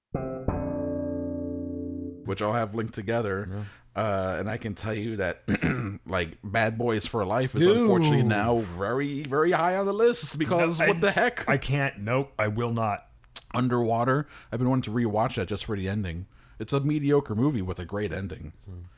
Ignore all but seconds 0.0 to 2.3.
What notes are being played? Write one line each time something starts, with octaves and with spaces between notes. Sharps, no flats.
C3
F2 D3